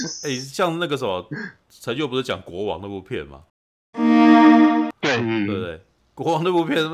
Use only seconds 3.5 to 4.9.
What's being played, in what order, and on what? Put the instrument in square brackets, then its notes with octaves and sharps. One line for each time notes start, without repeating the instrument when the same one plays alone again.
[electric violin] A#3 D#4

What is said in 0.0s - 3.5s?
哎，像那个什么，陈佑不是讲国王那部片嘛？